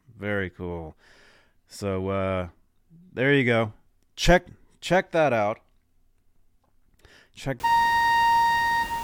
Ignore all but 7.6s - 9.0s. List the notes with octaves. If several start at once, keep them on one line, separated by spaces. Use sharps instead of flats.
A#5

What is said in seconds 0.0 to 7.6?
Very cool. So uh, there you go. Check check that out. Check